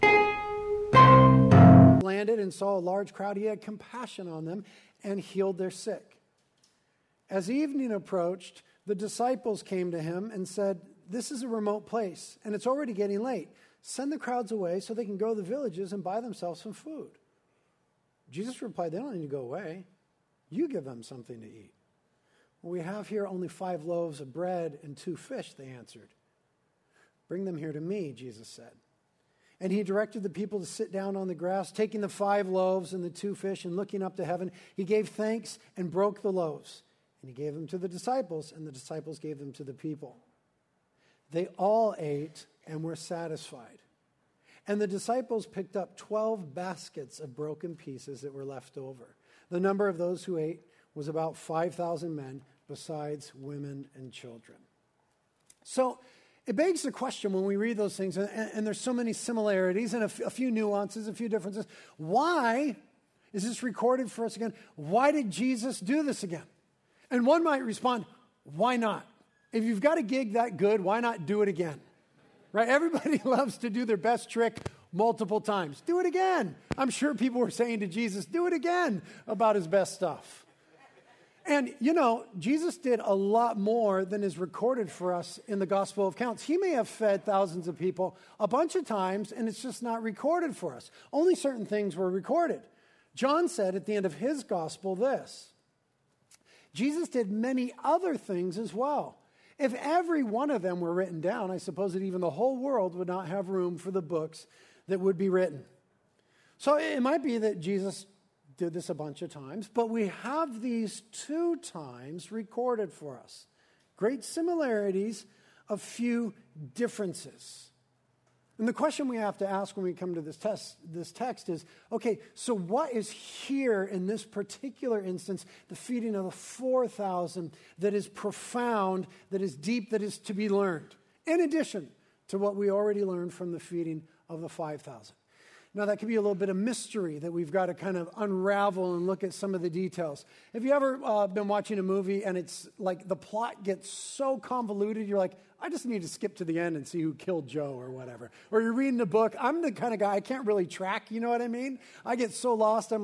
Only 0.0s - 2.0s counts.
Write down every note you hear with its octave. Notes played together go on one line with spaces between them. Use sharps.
G#4
C2 C5 C6
G#2 C3 F3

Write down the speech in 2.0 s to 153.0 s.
landed and saw a large crowd, he had compassion on them and healed their sick. As evening approached, the disciples came to him and said, This is a remote place, and it's already getting late. Send the crowds away so they can go to the villages and buy themselves some food. Jesus replied, They don't need to go away. You give them something to eat. We have here only five loaves of bread and two fish, they answered. Bring them here to me, Jesus said. And he directed the people to sit down on the grass, taking the five loaves and the two fish, and looking up to heaven, he gave thanks and broke the loaves. And he gave them to the disciples, and the disciples gave them to the people. They all ate and were satisfied. And the disciples picked up 12 baskets of broken pieces that were left over. The number of those who ate was about 5,000 men, besides women and children. So it begs the question when we read those things, and, and there's so many similarities and a, f- a few nuances, a few differences. Why is this recorded for us again? Why did Jesus do this again? And one might respond, why not? If you've got a gig that good, why not do it again? Right? Everybody loves to do their best trick multiple times. Do it again. I'm sure people were saying to Jesus, do it again about his best stuff. And, you know, Jesus did a lot more than is recorded for us in the Gospel of Counts. He may have fed thousands of people a bunch of times, and it's just not recorded for us. Only certain things were recorded. John said at the end of his Gospel this Jesus did many other things as well. If every one of them were written down, I suppose that even the whole world would not have room for the books that would be written. So it might be that Jesus did this a bunch of times, but we have these two times recorded for us. Great similarities, a few differences. And the question we have to ask when we come to this, test, this text is okay, so what is here in this particular instance, the feeding of the 4,000, that is profound, that is deep, that is to be learned, in addition to what we already learned from the feeding of the 5,000? Now, that could be a little bit of mystery that we've got to kind of unravel and look at some of the details. Have you ever uh, been watching a movie and it's like the plot gets so convoluted, you're like, I just need to skip to the end and see who killed Joe or whatever. Or you're reading a book. I'm the kind of guy I can't really track, you know what I mean? I get so lost, I'm